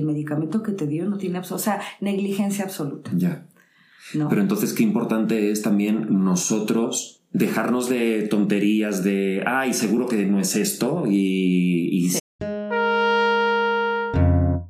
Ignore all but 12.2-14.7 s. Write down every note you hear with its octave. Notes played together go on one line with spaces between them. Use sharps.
G#3
A#4
F2 C#3